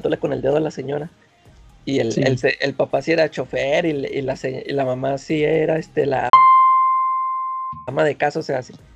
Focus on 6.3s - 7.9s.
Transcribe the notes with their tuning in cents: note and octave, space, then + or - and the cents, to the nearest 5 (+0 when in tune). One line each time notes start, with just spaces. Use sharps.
C6 +0